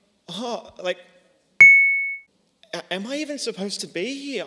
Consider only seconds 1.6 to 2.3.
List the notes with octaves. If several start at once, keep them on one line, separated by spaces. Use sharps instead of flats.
C#7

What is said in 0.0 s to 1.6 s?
oh, like,